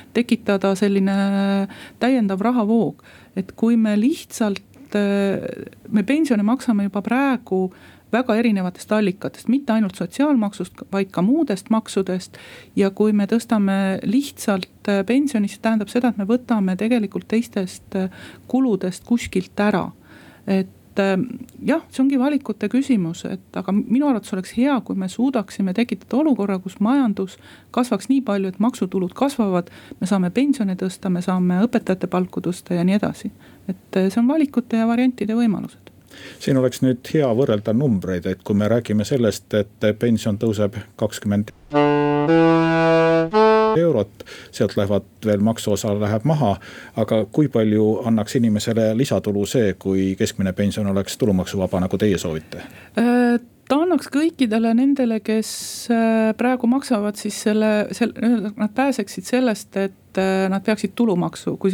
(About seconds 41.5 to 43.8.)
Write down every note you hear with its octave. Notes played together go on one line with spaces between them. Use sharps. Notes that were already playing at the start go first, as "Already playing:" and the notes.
D3
E3
A3